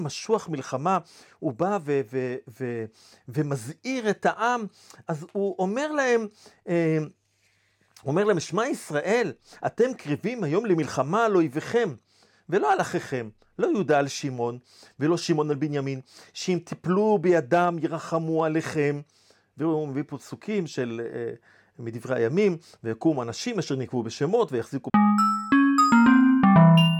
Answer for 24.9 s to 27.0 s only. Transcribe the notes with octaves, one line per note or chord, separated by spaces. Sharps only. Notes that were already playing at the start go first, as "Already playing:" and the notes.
G#3
E6
C#4
D#6
A#3
C4
G3
E3
F7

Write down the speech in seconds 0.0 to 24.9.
משוח מלחמה, הוא בא ו- ו- ו- ומזהיר את העם, אז הוא אומר להם, אה, אומר להם, שמע ישראל, אתם קריבים היום למלחמה על אויביכם, ולא על אחיכם, לא יהודה על שמעון, ולא שמעון על בנימין, שאם תיפלו בידם ירחמו עליכם. והוא מביא פה פסוקים של אה, מדברי הימים, ויקומו אנשים אשר נקבו בשמות ויחזיקו